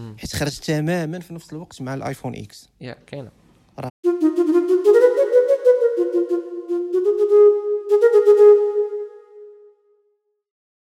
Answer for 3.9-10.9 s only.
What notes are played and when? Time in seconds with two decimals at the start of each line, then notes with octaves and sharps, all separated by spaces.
4.04 F4
4.21 D#4
4.36 F4
4.46 D#4
4.53 F4
4.68 F#4
4.85 G#4
4.93 A#4
5.00 B4
5.17 C#5
5.33 B4
5.48 C#5
5.65 B4
5.81 A#4
5.97 F4
6.13 F4
6.29 F4
6.69 F4
6.93 F#4
7.04 G#4
7.17 G#4
7.29 G#4
7.89 G#4
8.01 A#4
8.12 G#4
8.26 G#4
8.37 G#4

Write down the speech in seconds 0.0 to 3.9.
حيت خرج تماما في نفس الوقت مع ال iPhone X yeah كاينة. راه